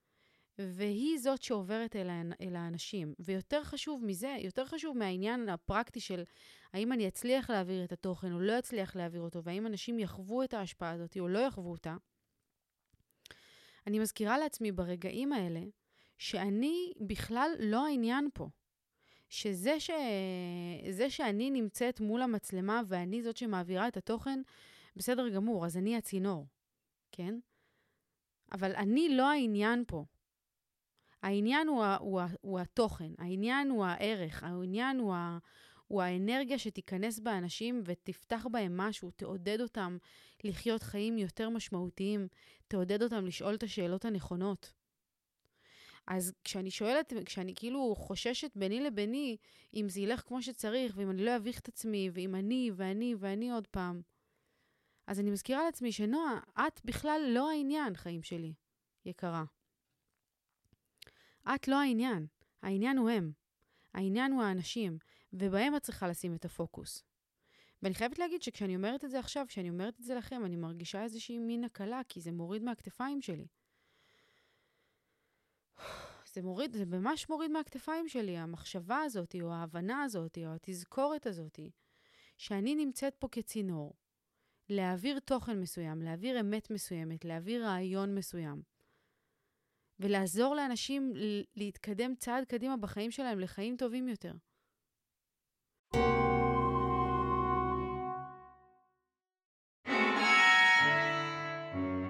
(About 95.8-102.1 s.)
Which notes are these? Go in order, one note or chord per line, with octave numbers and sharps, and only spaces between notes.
C#2 C3 A#3 F#4 G4 F#5 C6
G#3 A3 B3 C4 F#4 A4
F#5 G#5 A#5 E6 F6 G#6
D3 E4
F#2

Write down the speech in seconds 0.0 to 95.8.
והיא זאת שעוברת אל, אל האנשים. ויותר חשוב מזה, יותר חשוב מהעניין הפרקטי של האם אני אצליח להעביר את התוכן או לא אצליח להעביר אותו, והאם אנשים יחוו את ההשפעה הזאת או לא יחוו אותה, אני מזכירה לעצמי ברגעים האלה, שאני בכלל לא העניין פה. שזה ש... זה שאני נמצאת מול המצלמה ואני זאת שמעבירה את התוכן, בסדר גמור, אז אני הצינור, כן? אבל אני לא העניין פה. העניין הוא, ה... הוא, ה... הוא התוכן, העניין הוא הערך, העניין הוא, ה... הוא האנרגיה שתיכנס באנשים ותפתח בהם משהו, תעודד אותם לחיות חיים יותר משמעותיים, תעודד אותם לשאול את השאלות הנכונות. אז כשאני שואלת, כשאני כאילו חוששת ביני לביני, אם זה ילך כמו שצריך, ואם אני לא אביך את עצמי, ואם אני, ואני, ואני עוד פעם, אז אני מזכירה לעצמי שנועה, את בכלל לא העניין, חיים שלי, יקרה. את לא העניין, העניין הוא הם. העניין הוא האנשים, ובהם את צריכה לשים את הפוקוס. ואני חייבת להגיד שכשאני אומרת את זה עכשיו, כשאני אומרת את זה לכם, אני מרגישה איזושהי מין הקלה, כי זה מוריד מהכתפיים שלי. זה מוריד, זה ממש מוריד מהכתפיים שלי, המחשבה הזאת, או ההבנה הזאת, או התזכורת הזאת, שאני נמצאת פה כצינור, להעביר תוכן מסוים, להעביר אמת מסוימת, להעביר רעיון מסוים, ולעזור לאנשים להתקדם צעד קדימה בחיים שלהם לחיים טובים יותר.